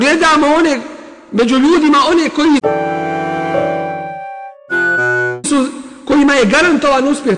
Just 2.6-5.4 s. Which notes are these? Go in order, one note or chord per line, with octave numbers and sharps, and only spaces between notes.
F#2 D3 E3 A4 D5 G5
C#5 D5
C3 F3 F#6
B2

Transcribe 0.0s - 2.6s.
gledamo one među ljudima one koji